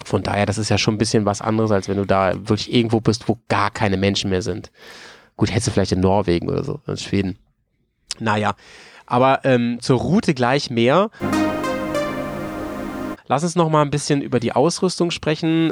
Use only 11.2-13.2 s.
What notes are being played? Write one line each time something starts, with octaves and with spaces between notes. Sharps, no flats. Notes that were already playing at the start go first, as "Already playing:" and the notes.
Already playing: G2 D3 G#3 C4 F4 F5
D#4 D#5
C5
D5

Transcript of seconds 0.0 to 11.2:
Von daher, das ist ja schon ein bisschen was anderes, als wenn du da wirklich irgendwo bist, wo gar keine Menschen mehr sind. Gut, hättest du vielleicht in Norwegen oder so, in Schweden. Naja, aber ähm, zur Route gleich mehr.